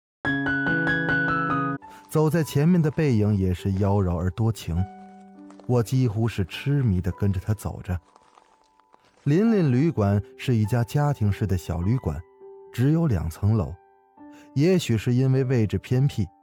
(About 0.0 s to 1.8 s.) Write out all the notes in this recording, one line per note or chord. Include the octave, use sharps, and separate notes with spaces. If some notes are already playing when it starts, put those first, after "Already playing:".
C#3 G#6
F#6
E3 F#6
G#6
C#3 F#6
E6
C#3 D#6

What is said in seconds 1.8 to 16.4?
走在前面的背影也是妖娆而多情，我几乎是痴迷的跟着她走着。琳琳旅馆是一家家庭式的小旅馆，只有两层楼。也许是因为位置偏僻，